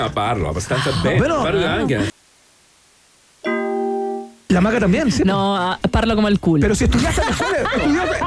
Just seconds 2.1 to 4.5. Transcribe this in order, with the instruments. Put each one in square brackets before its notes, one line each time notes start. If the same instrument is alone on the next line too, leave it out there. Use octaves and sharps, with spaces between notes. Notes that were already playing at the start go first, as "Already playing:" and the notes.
[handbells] A#3 F4 D#5 [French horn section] G4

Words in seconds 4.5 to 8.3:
la maga también, sí. po. No, ah, parlo como el culo. Pero si estudiaste en la escuela, estudió,